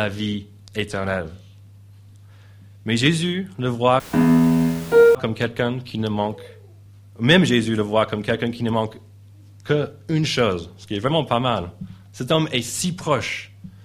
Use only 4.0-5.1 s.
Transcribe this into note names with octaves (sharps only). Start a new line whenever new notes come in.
E2
A#4